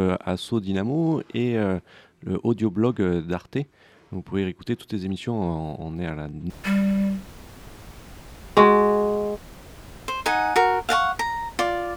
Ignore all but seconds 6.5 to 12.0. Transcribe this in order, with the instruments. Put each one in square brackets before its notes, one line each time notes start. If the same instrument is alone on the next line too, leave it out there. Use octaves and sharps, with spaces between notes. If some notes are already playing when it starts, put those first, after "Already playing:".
[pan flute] G3
[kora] G#3 F#4
[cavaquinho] C5
D#4 F#5 G#5
F#4 A#4
F5 F#5 A5 C#6
A#5
F4 D5